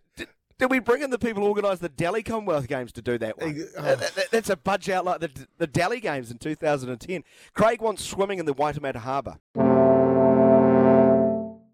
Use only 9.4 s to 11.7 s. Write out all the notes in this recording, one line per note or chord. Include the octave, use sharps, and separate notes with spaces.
F#2 C3 A3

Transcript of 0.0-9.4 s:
Did, did we bring in the people who organised the Delhi Commonwealth Games to do that one? That- that- that's a budget out like the, the Delhi Games in 2010. Craig wants swimming in the Waitemata Harbour.